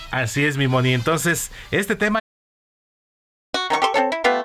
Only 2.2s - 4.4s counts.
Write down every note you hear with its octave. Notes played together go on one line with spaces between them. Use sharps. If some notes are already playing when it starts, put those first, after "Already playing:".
F#4
D#3 F#3 F#4 C#6
G4 A4 C6 C#6
C4 F4 A4 C#5
E4
A3 B3 F4 G4